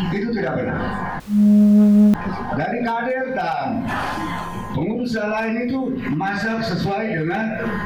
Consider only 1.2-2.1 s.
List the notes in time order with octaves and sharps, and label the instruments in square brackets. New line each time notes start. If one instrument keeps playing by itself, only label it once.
[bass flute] G#3